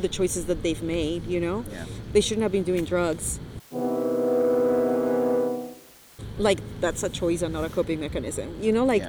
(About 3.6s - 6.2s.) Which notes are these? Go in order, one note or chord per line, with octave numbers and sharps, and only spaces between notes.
C3 D#3 E3 B3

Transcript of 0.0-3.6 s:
the choices that they've made you know Yeah. they shouldn't have been doing drugs